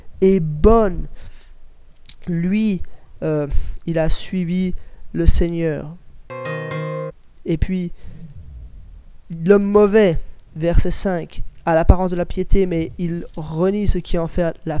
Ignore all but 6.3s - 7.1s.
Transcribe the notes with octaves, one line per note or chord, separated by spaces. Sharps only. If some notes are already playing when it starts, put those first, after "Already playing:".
Already playing: B2 C5
D#3 D#5
D#3 C5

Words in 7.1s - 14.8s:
Et puis, l'homme mauvais, verset 5, a l'apparence de la piété, mais il renie ce qui en fait la